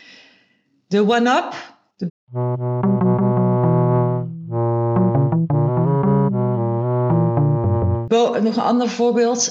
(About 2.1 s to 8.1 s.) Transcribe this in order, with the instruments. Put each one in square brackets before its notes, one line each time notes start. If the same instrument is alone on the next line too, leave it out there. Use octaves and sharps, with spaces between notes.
[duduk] B2
B2
[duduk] B2 [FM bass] G3
[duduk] B2 [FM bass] F#3
[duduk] B2 [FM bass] G3
[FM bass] F#3
E3
[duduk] A#2
[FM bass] F#3
C#3
E3
[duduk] A#2 [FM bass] D3
[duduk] B2
[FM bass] E3
[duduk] C#3
[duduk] C#3 [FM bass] G3
[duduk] B2
A#2
B2
[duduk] A#2 [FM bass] E3
[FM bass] D3
G2
F#2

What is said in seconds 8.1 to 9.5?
nog een ander voorbeeld.